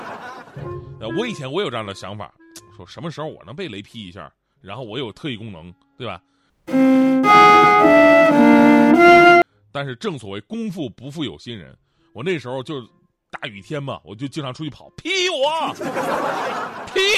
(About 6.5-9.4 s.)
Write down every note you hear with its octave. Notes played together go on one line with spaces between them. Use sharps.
C4
G#4 F#5
D4 E5
A#3 D4
F4 F5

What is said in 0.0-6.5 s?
呃，我以前我有这样的想法，说什么时候我能被雷劈一下，然后我有特异功能，对吧？